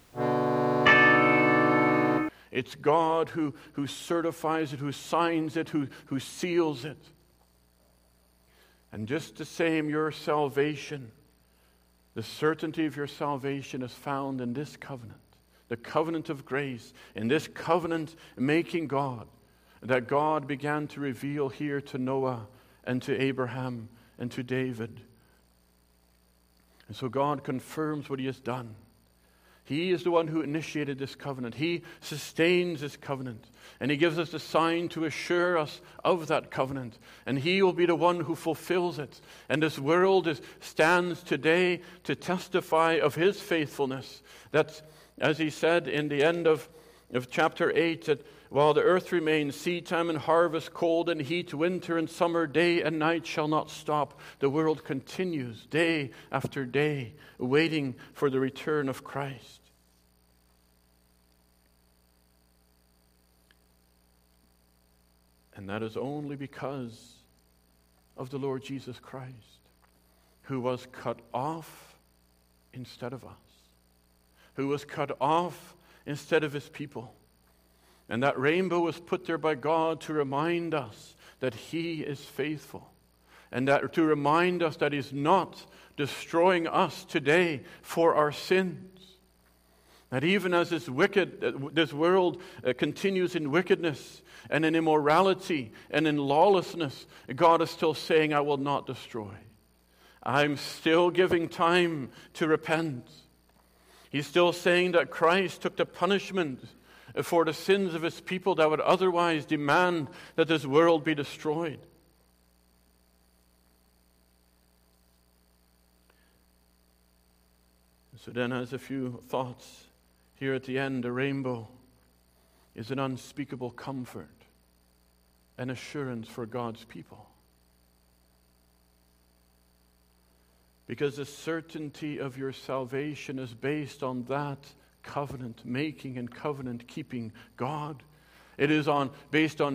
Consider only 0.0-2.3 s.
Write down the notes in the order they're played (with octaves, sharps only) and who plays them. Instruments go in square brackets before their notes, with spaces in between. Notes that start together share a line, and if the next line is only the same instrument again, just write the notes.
[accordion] B2 D3
[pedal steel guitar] D#4 A4 D5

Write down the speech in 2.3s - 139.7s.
it's God who, who certifies it, who signs it, who, who seals it. And just the same, your salvation, the certainty of your salvation is found in this covenant, the covenant of grace, in this covenant making God that God began to reveal here to Noah and to Abraham and to David. And so God confirms what he has done. He is the one who initiated this covenant. He sustains this covenant. And He gives us the sign to assure us of that covenant. And He will be the one who fulfills it. And this world is, stands today to testify of His faithfulness. That, as He said in the end of, of chapter 8, that while the earth remains, seed time and harvest, cold and heat, winter and summer, day and night shall not stop. The world continues day after day, waiting for the return of Christ. And that is only because of the Lord Jesus Christ, who was cut off instead of us, who was cut off instead of his people and that rainbow was put there by God to remind us that He is faithful. And that to remind us that He's not destroying us today for our sins. That even as this wicked, this world uh, continues in wickedness and in immorality and in lawlessness, God is still saying, I will not destroy. I'm still giving time to repent. He's still saying that Christ took the punishment for the sins of his people that would otherwise demand that this world be destroyed. So then, as a few thoughts here at the end, the rainbow is an unspeakable comfort and assurance for God's people. Because the certainty of your salvation is based on that covenant making and covenant keeping God. It is on, based on